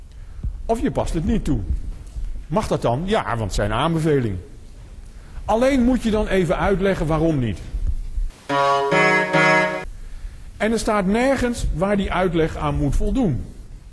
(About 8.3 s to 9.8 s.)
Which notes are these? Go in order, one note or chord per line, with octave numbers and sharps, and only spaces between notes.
C#3
D#3 F#3
D#3 F#3